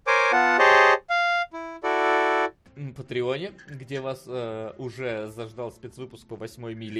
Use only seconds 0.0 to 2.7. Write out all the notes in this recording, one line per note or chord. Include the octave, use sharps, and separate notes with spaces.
A#4 C5 C#5 G#5 D6
B3 F4 F#5 A5
G4 G#4 C5 C#5 D#5 A5
F5
E4
E4 F#4 A4 D5